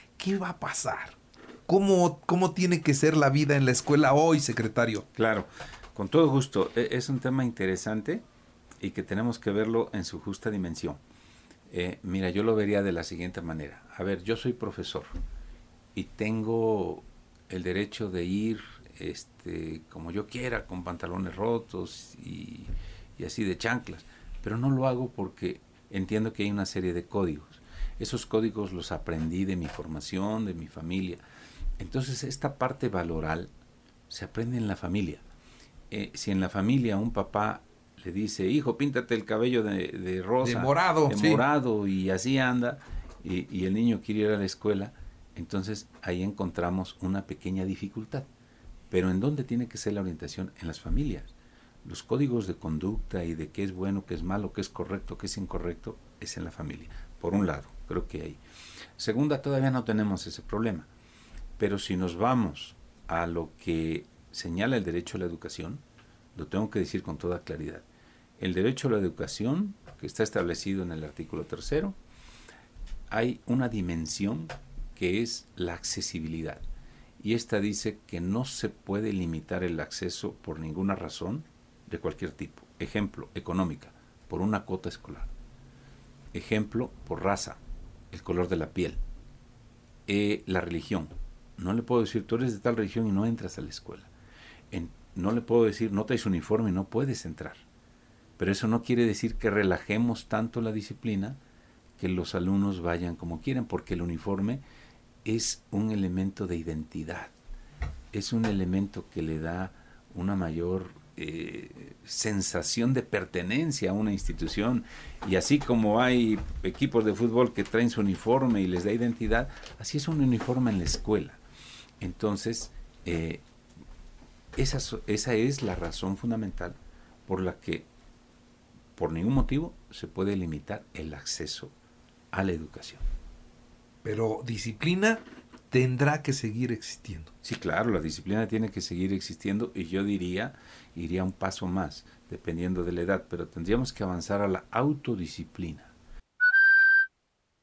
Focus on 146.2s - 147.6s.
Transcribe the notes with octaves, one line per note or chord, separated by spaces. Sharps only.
F#6
G6